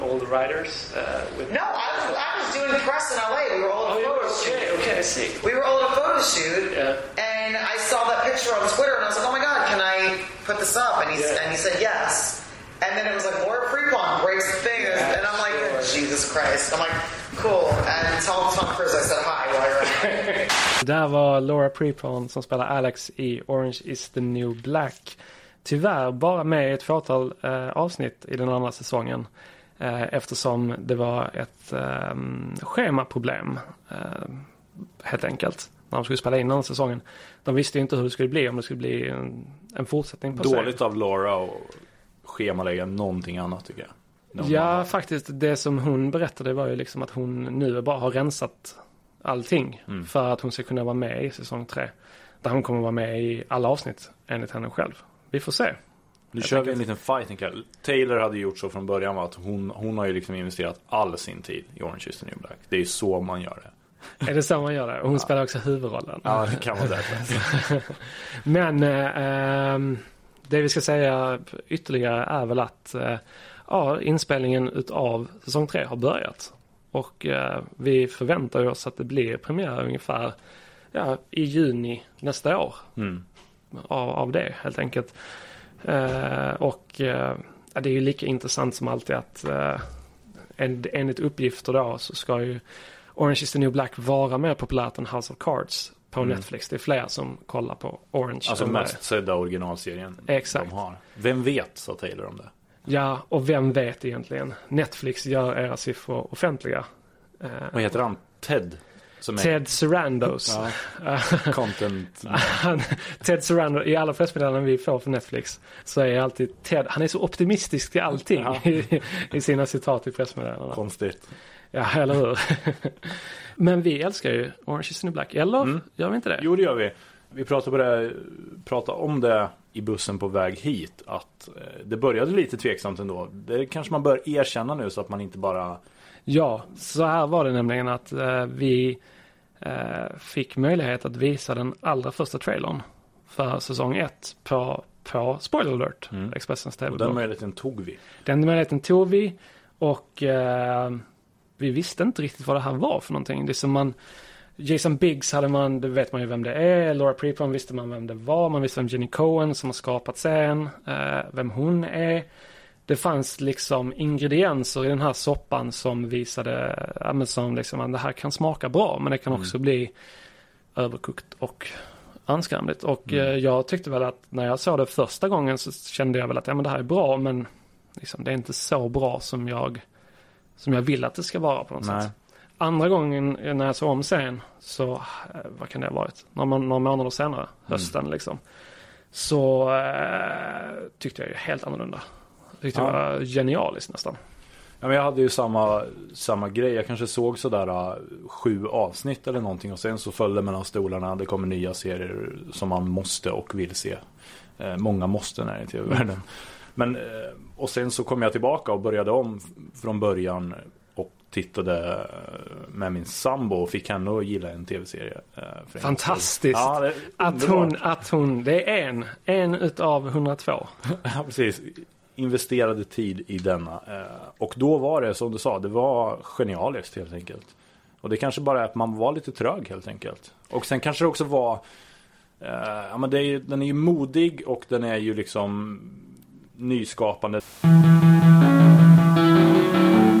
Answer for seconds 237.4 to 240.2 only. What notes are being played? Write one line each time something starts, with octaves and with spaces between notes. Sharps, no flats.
E3
E3
E3
E3
C#4
E3
E3
E3
E4
F#3
F#3
E4
A3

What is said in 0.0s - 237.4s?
all the writers uh, with. No, I was, I was doing press in LA. We were all at Oh, a photo shoot. okay. Okay, I see. We were all at a photo shoot, Yeah. and I saw that picture on Twitter, and I was like, "Oh my god, can I put this up?" And he Yeah. and he said yes. And then it was like Laura Prepon breaks the thing, Yeah, and I'm like, sure. Jesus Christ! I'm like, cool. And tell Tom Cruise I said hi while you're där var Laura Prepon som spelar Alex i Orange is the new black. Tyvärr bara med i ett fåtal eh, avsnitt i den andra säsongen. Eh, eftersom det var ett eh, schemaproblem. Eh, helt enkelt. När de skulle spela in den säsongen. De visste ju inte hur det skulle bli. Om det skulle bli en, en fortsättning på. Dåligt av Laura och schemalägga någonting annat tycker jag. Ja, har- faktiskt. Det som hon berättade var ju liksom att hon nu bara har rensat allting. Mm. För att hon ska kunna vara med i säsong tre. Där hon kommer vara med i alla avsnitt enligt henne själv. Vi får se. Nu Jag kör vi en liten fight. Taylor hade gjort så från början var att hon, hon har ju liksom investerat all sin tid i Orange is the new black. Det är ju så man gör det. Är det så man gör det? Och hon spelar också huvudrollen. Ja, det kan vara därför. Men eh, ehm, det vi ska säga ytterligare är väl att eh, ja, inspelningen utav säsong tre har börjat. Och eh, vi förväntar oss att det blir premiär ungefär ja, i juni nästa år. Mm. Av, av det helt enkelt. Eh, och eh, ja, det är ju lika intressant som alltid att eh, en, enligt uppgifter då så ska ju Orange is the new black vara mer populärt än House of Cards på Mm. Netflix. Det är fler som kollar på Orange. Alltså mest sedda originalserien Exakt. de har. Vem vet, sa Taylor om det. Ja, och vem vet egentligen? Netflix gör era siffror offentliga. Eh, Vad heter han? Ted? Som är Ted Sarandos. Ja, content. Han, Ted Sarandos, i alla pressmeddelanden vi får från Netflix så är alltid Ted, han är så optimistisk till allting Ja. i, i sina citat i pressmeddelandena. Konstigt. Ja, eller hur? Men vi älskar ju Orange is the new black, eller? Mm. Gör vi inte det? Jo, det gör vi. Vi pratade, det, pratade om det i bussen på väg hit. Att eh, det började lite tveksamt ändå. Det kanske man bör erkänna nu så att man inte bara... Ja, så här var det nämligen att eh, vi eh, fick möjlighet att visa den allra första trailern för säsong 1 på, på Spoiler alert, Mm. Expressens Och den TV-blogg. möjligheten tog vi. Den möjligheten tog vi och eh, vi visste inte riktigt vad det här var för någonting. Det är som man Jason Biggs hade man, det vet man ju vem det är. Laura Prepon visste man vem det var. Man visste vem Jenny Cohen som har skapat serien, eh, vem hon är. Det fanns liksom ingredienser i den här soppan som visade, ja, som liksom, att det här kan smaka bra men det kan också bli överkokt och anskrämligt. Och eh, jag tyckte väl att när jag såg det första gången så kände jag väl att ja, men det här är bra men liksom, det är inte så bra som jag, som jag vill att det ska vara på något Nej. sätt. Andra gången när jag såg om sen så, eh, vad kan det ha varit? Några, några månader senare, hösten liksom. Så eh, tyckte jag ju helt annorlunda. Tyckte Ja. det var genialiskt nästan. Ja, men jag hade ju samma, samma grej. Jag kanske såg sådär uh, sju avsnitt eller någonting. Och sen så föll det mellan stolarna. Det kommer nya serier som man måste och vill se. Eh, många måste när det i tv-världen. Men, eh, och sen så kom jag tillbaka och började om från början. Och tittade eh, med min sambo och fick henne att gilla en tv-serie. eh, Fantastiskt. Ja, Att hon, att hon, det är en, en utav 102. Ja, precis. Investerade tid i denna. Och då var det som du sa, det var genialiskt helt enkelt. Och det kanske bara är att man var lite trög helt enkelt. Och sen kanske det också var, ja men är, den är ju modig och den är ju liksom nyskapande,